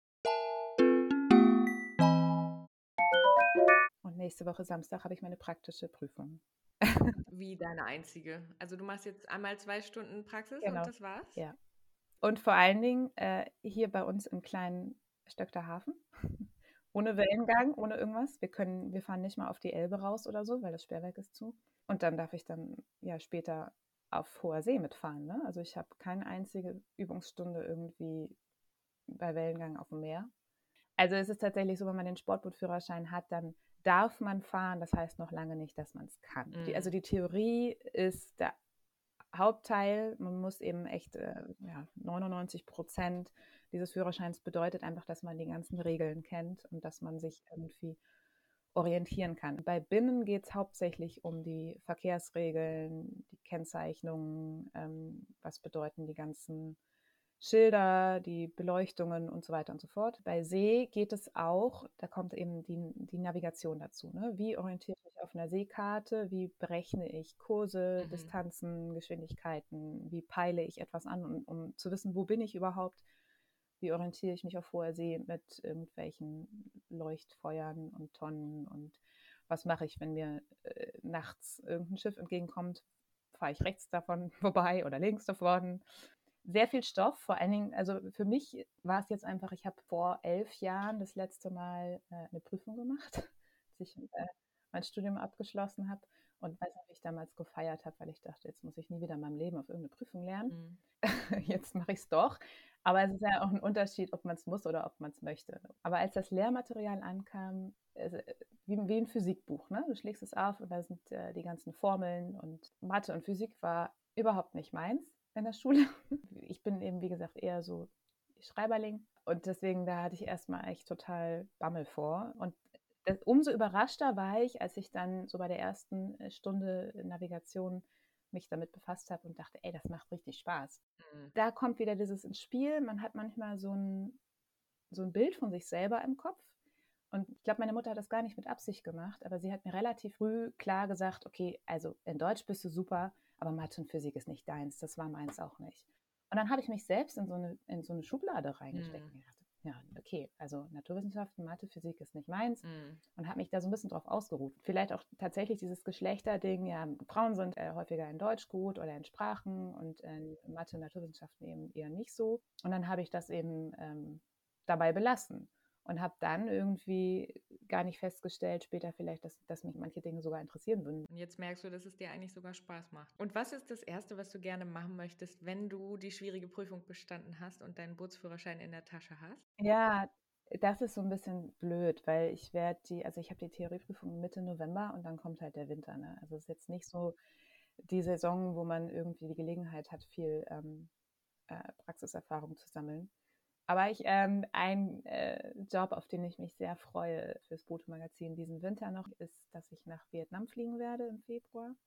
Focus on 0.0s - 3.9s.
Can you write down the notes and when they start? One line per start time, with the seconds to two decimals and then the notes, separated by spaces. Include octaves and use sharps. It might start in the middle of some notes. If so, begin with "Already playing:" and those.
0.25 A#4 E5 G#5 A5
0.78 C4 F4 A4 B4
1.11 C#4
1.30 A3 B3 F4 G4 F#5
1.67 B6
1.99 E3 C4 D#5 G#5 B5
2.98 F5 A5 C#7
3.12 C5 F#6 G7
3.24 D5 B5
3.37 F5 G6 D#7
3.55 F4 F#4 C#5 D#5 F5
3.68 D6 F#6 A6 A#6 C#7 D#7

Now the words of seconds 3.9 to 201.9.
Und nächste Woche Samstag habe ich meine praktische Prüfung. Wie deine einzige? Also du machst jetzt einmal zwei Stunden Praxis genau. und das war's? Ja. Und vor allen Dingen äh, hier bei uns im kleinen Stöckter Hafen. ohne Wellengang, ohne irgendwas. Wir können, wir fahren nicht mal auf die Elbe raus oder so, weil das Sperrwerk ist zu. Und dann darf ich dann ja später auf hoher See mitfahren. Ne? Also ich habe keine einzige Übungsstunde irgendwie bei Wellengang auf dem Meer. Also es ist tatsächlich so, wenn man den Sportbootführerschein hat, dann darf man fahren. Das heißt noch lange nicht, dass man es kann. Mhm. Die, also die Theorie ist der Hauptteil. Man muss eben echt äh, ja, 99 Prozent dieses Führerscheins bedeutet einfach, dass man die ganzen Regeln kennt und dass man sich irgendwie orientieren kann. Bei Binnen geht es hauptsächlich um die Verkehrsregeln, die Kennzeichnungen, ähm, was bedeuten die ganzen Schilder, die Beleuchtungen und so weiter und so fort. Bei See geht es auch, da kommt eben die, die Navigation dazu. Ne? Wie orientiere ich mich auf einer Seekarte? Wie berechne ich Kurse, mhm. Distanzen, Geschwindigkeiten? Wie peile ich etwas an, um, um, zu wissen, wo bin ich überhaupt? Wie orientiere ich mich auf hoher See mit irgendwelchen Leuchtfeuern und Tonnen? Und was mache ich, wenn mir äh, nachts irgendein Schiff entgegenkommt? Fahre ich rechts davon vorbei oder links davon? Sehr viel Stoff. Vor allen Dingen, also für mich war es jetzt einfach, ich habe vor elf Jahren das letzte Mal äh, eine Prüfung gemacht, als ich äh, mein Studium abgeschlossen habe. Und weiß noch, wie ich damals gefeiert habe, weil ich dachte, jetzt muss ich nie wieder in meinem Leben auf irgendeine Prüfung lernen. Mhm. jetzt mache ich es doch. Aber es ist ja auch ein Unterschied, ob man es muss oder ob man es möchte. Aber als das Lehrmaterial ankam, also, wie, wie ein Physikbuch, ne? du schlägst es auf und da sind äh, die ganzen Formeln und Mathe und Physik war überhaupt nicht meins in der Schule. Ich bin eben, wie gesagt, eher so Schreiberling. Und deswegen, da hatte ich erstmal echt total Bammel vor. Und das, umso überraschter war ich, als ich dann so bei der ersten äh, Stunde Navigation mich damit befasst habe und dachte, ey, das macht richtig Spaß. Mhm. Da kommt wieder dieses ins Spiel. Man hat manchmal so ein, so ein Bild von sich selber im Kopf. Und ich glaube, meine Mutter hat das gar nicht mit Absicht gemacht, aber sie hat mir relativ früh klar gesagt, okay, also in Deutsch bist du super, aber Mathe und Physik ist nicht deins. Das war meins auch nicht. Und dann habe ich mich selbst in so eine, in so eine Schublade reingesteckt. Mhm. Ja, okay, also Naturwissenschaften, Mathe, Physik ist nicht meins mhm. und habe mich da so ein bisschen drauf ausgeruht. Vielleicht auch tatsächlich dieses Geschlechterding, ja, Frauen sind äh, häufiger in Deutsch gut oder in Sprachen und in Mathe, Naturwissenschaften eben eher nicht so. Und dann habe ich das eben ähm, dabei belassen und habe dann irgendwie gar nicht festgestellt, später vielleicht, dass, dass mich manche Dinge sogar interessieren würden. Und jetzt merkst du, dass es dir eigentlich sogar Spaß macht. Und was ist das Erste, was du gerne machen möchtest, wenn du die schwierige Prüfung bestanden hast und deinen Bootsführerschein in der Tasche hast? Ja, das ist so ein bisschen blöd, weil ich werde die, also ich habe die Theorieprüfung Mitte November und dann kommt halt der Winter. Ne? Also es ist jetzt nicht so die Saison, wo man irgendwie die Gelegenheit hat, viel ähm, äh, Praxiserfahrung zu sammeln. Aber ich, ähm, ein äh, Job, auf den ich mich sehr freue fürs Boto-Magazin diesen Winter noch, ist, dass ich nach Vietnam fliegen werde im Februar.